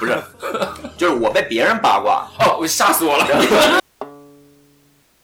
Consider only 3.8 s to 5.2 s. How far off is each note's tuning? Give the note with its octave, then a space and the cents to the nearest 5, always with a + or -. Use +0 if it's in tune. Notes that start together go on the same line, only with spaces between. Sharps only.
D3 -45